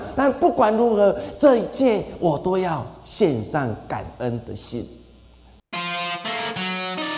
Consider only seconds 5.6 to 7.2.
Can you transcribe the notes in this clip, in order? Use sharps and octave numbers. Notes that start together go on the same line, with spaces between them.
F4 C5
A3 A#3
F#3
D#4 D5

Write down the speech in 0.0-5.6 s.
但不管如何，这一切我都要。献上感恩的心。